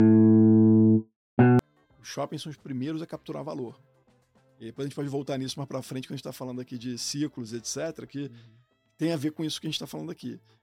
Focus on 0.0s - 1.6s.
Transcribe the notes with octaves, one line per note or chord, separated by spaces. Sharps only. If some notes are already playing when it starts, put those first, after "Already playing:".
Already playing: A2
B2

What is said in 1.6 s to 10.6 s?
os shoppings são os primeiros a capturar valor. E depois a gente pode voltar nisso mais para frente, quando a gente está falando aqui de ciclos, etc., que uhum. tem a ver com isso que a gente está falando aqui.